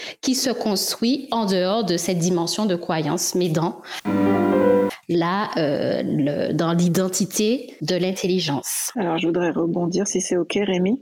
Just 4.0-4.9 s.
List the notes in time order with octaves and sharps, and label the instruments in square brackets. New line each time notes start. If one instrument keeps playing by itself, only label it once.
[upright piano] G#2 G3 B3 D4
[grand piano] G4
F4
C5
B4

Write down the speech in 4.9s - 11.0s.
la euh, le, dans l'identité de l'intelligence. Alors, je voudrais rebondir si c'est ok, Rémi.